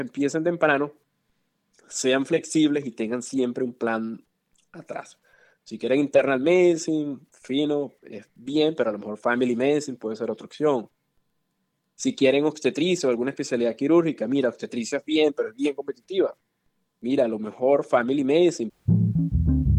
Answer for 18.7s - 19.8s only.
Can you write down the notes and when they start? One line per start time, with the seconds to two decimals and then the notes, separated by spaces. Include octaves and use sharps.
18.88 A2 E3 F3 G#3
19.15 E3 C#4
19.32 B1 E2
19.46 D2 D3 G3 C4
19.65 C#2 G2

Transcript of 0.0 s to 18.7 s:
empiecen temprano, sean flexibles y tengan siempre un plan atrás. Si quieren internal medicine, fino, es bien, pero a lo mejor family medicine puede ser otra opción. Si quieren obstetricia o alguna especialidad quirúrgica, mira, obstetricia es bien, pero es bien competitiva. Mira, a lo mejor Family Medicine,